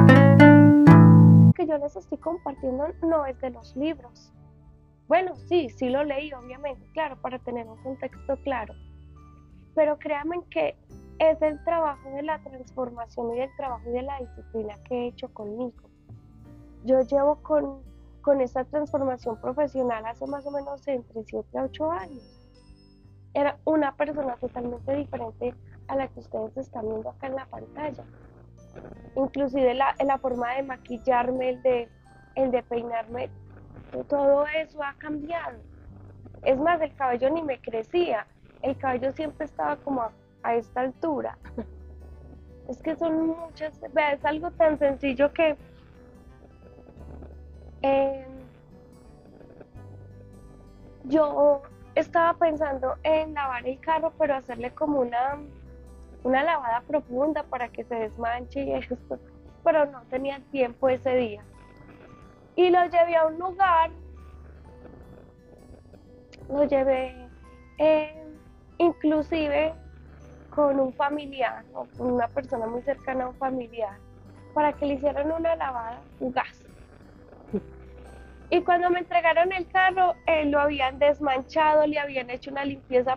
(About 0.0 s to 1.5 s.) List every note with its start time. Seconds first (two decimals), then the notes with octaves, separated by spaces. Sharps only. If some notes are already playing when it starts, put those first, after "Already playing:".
Already playing: A2 E3
0.09 C4
0.16 C#4
0.40 D4
0.87 A2 E3